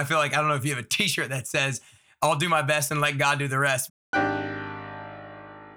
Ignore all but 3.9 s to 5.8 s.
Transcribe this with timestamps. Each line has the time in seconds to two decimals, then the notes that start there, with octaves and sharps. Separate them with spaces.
4.13 G#1 D4 G4 G5 F#6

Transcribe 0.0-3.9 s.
I feel like I don't know if you have a t-shirt that says I'll do my best and let God do the rest.